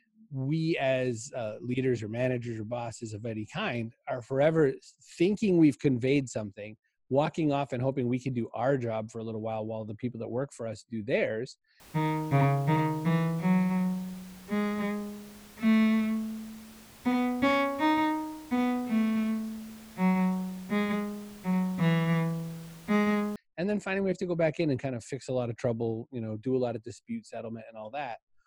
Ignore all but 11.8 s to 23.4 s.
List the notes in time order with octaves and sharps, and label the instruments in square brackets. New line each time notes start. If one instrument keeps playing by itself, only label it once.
[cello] D#3
C#3
D#3
E3
F#3
G#3
A3
B3
C#4
D#4
B3
A3
F#3
G#3
F#3
E3
G#3